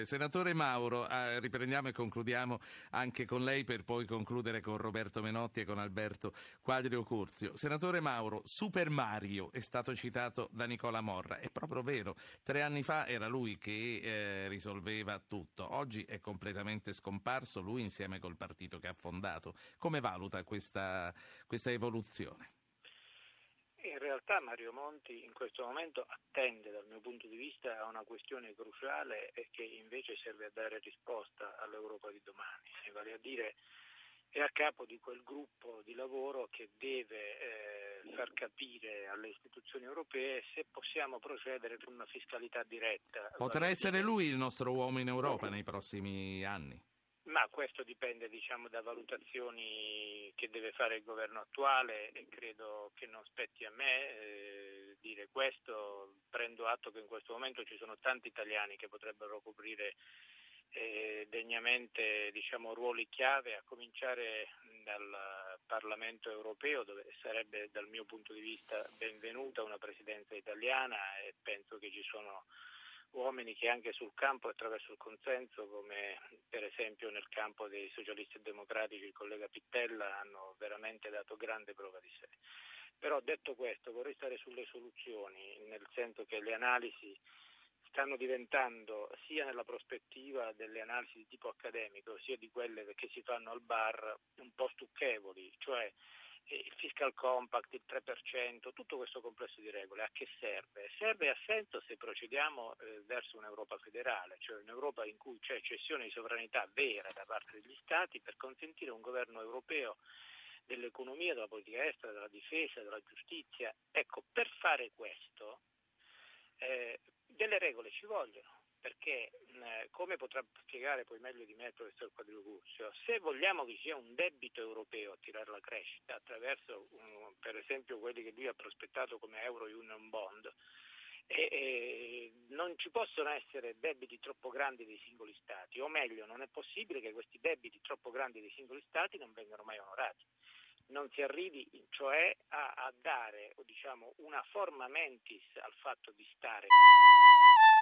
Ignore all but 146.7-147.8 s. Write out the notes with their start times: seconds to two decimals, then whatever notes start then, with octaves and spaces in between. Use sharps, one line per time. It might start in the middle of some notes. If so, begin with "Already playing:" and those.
Already playing: B5
147.57 A5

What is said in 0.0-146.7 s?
Senatore Mauro, eh, riprendiamo e concludiamo anche con lei per poi concludere con Roberto Menotti e con Alberto Quadrio Curzio. Senatore Mauro, Super Mario è stato citato da Nicola Morra. È proprio vero, tre anni fa era lui che eh, risolveva tutto. Oggi è completamente scomparso, lui insieme col partito che ha fondato. Come valuta questa, questa evoluzione? In realtà Mario Monti in questo momento attende dal mio punto di vista a una questione cruciale e che invece serve a dare risposta all'Europa di domani, vale a dire è a capo di quel gruppo di lavoro che deve eh, far capire alle istituzioni europee se possiamo procedere con una fiscalità diretta. Potrà essere lui il nostro uomo in Europa nei prossimi anni? Ma questo dipende diciamo, da valutazioni che deve fare il governo attuale e credo che non spetti a me eh, dire questo. Prendo atto che in questo momento ci sono tanti italiani che potrebbero coprire eh, degnamente diciamo, ruoli chiave, a cominciare dal Parlamento europeo dove sarebbe dal mio punto di vista benvenuta una presidenza italiana e penso che ci sono uomini che anche sul campo attraverso il consenso, come per esempio nel campo dei socialisti democratici il collega Pittella, hanno veramente dato grande prova di sé. Però detto questo vorrei stare sulle soluzioni, nel senso che le analisi stanno diventando sia nella prospettiva delle analisi di tipo accademico sia di quelle che si fanno al bar un po' stucchevoli, cioè il fiscal compact, il 3%, tutto questo complesso di regole a che serve? Serve a senso se procediamo eh, verso un'Europa federale, cioè un'Europa in cui c'è cessione di sovranità vera da parte degli Stati per consentire un governo europeo dell'economia, della politica estera, della difesa, della giustizia. Ecco, per fare questo eh, delle regole ci vogliono perché eh, come potrà spiegare poi meglio di me il professor Quadricurzio, se vogliamo che sia un debito europeo a tirare la crescita attraverso um, per esempio quelli che lui ha prospettato come Euro Union Bond, e, e non ci possono essere debiti troppo grandi dei singoli Stati, o meglio non è possibile che questi debiti troppo grandi dei singoli Stati non vengano mai onorati non si arrivi cioè a, a dare diciamo, una forma mentis al fatto di stare